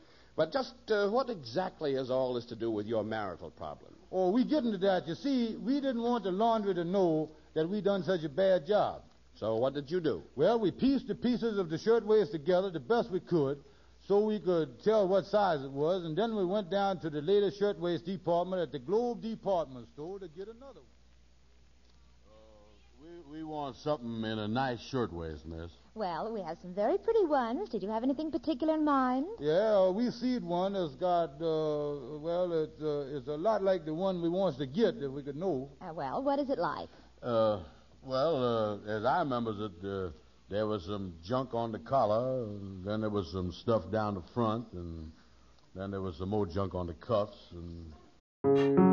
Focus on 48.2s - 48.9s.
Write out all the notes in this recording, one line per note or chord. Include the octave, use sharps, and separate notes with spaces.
C#3
F#3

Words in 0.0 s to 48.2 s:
But just uh, what exactly has all this to do with your marital problem? Oh, we get into that. You see, we didn't want the laundry to know that we'd done such a bad job. So what did you do? Well, we pieced the pieces of the shirtwaist together the best we could so we could tell what size it was, and then we went down to the latest shirtwaist department at the Globe Department Store to get another one. We, we want something in a nice shirtwaist, miss. Well, we have some very pretty ones. Did you have anything particular in mind? Yeah, uh, we seed one that's got, uh, well, it's, uh, it's a lot like the one we wants to get if we could know. Uh, well, what is it like? Uh, well, uh, as I remember it, uh, there was some junk on the collar, and then there was some stuff down the front, and then there was some more junk on the cuffs, and